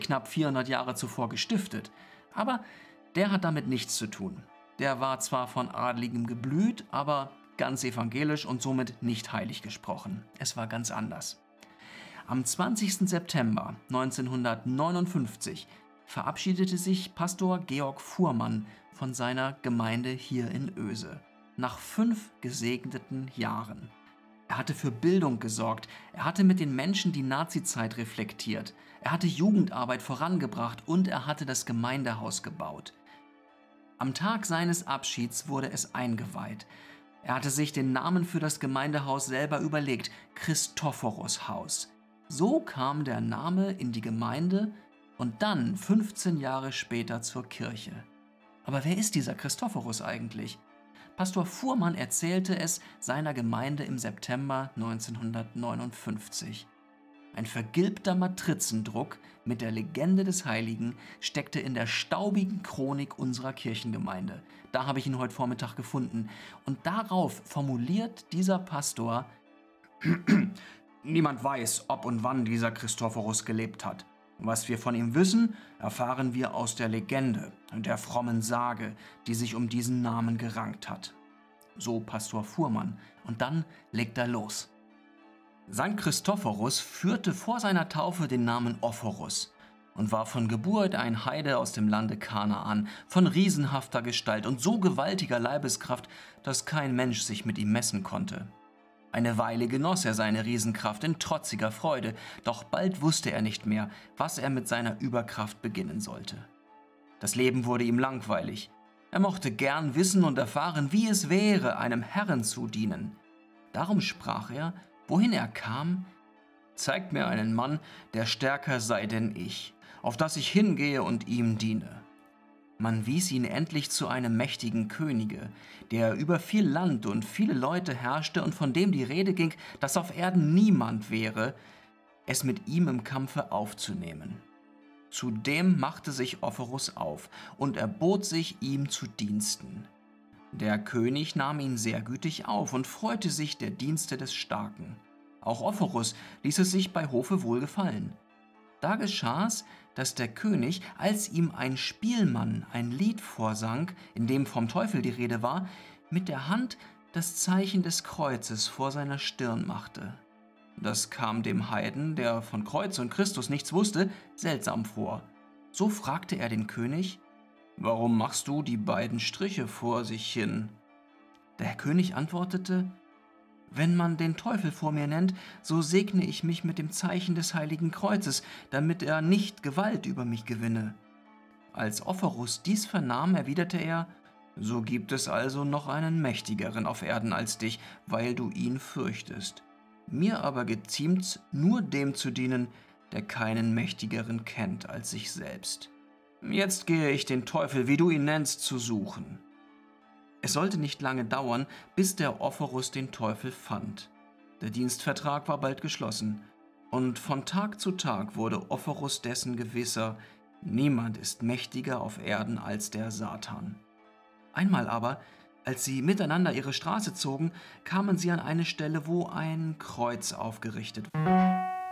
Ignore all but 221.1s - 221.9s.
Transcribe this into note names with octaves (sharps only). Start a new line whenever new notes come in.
D#3
F#3 F#4